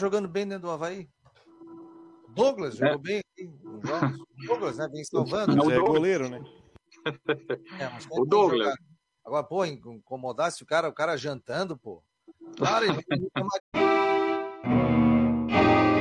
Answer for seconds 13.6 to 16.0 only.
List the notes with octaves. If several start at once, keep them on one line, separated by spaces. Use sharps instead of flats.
E4 G4
D#2 B2
F2 A2 D#4 G4 G#4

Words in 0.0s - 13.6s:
jogando bem dentro do Havaí? Douglas é. jogou bem. Douglas, né? Vem salvando. Não, é goleiro, né? É, mas o Douglas. Agora, pô, incomodasse o cara, o cara jantando, pô. Claro, ele não mais